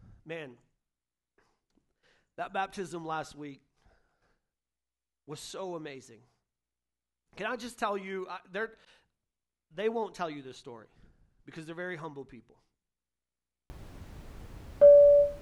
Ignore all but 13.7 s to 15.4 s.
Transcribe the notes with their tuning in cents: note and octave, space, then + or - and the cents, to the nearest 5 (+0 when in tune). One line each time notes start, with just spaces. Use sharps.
D5 -30